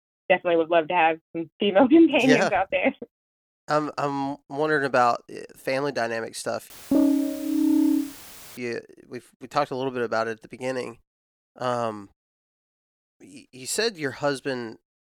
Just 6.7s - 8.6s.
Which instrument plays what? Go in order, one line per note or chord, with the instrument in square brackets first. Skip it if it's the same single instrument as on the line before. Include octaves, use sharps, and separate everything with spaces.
[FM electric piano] C#4 D#4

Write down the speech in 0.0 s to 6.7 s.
definitely would love to have some female companions yeah. out there. I'm I'm wondering about eh, family dynamic stuff.